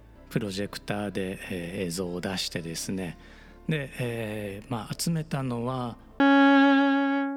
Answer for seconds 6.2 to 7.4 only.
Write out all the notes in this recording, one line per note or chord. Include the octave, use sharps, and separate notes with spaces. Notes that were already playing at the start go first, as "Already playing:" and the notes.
Already playing: C#4